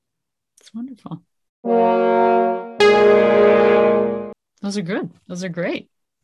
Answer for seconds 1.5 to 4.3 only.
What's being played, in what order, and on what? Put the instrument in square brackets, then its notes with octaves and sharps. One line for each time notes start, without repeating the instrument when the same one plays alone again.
[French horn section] F#3 A#3
[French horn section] D2 A#2 G#3 [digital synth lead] G#4